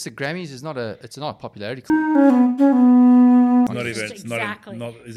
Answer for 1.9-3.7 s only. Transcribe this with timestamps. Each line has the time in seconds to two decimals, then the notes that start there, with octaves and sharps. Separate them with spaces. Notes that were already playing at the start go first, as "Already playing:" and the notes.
Already playing: D#4
2.15 C#4
2.30 B3
2.58 C#4
2.73 B3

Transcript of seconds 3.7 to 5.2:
Not even. It's exactly. not, a, not. Is